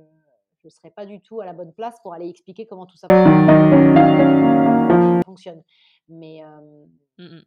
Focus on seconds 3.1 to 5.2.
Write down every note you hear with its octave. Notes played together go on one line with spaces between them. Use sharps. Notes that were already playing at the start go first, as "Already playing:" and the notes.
Already playing: F#3 D5
D#3
D#3 D#5
C#4
D#3 F5
C#4
A#3
A#3
F3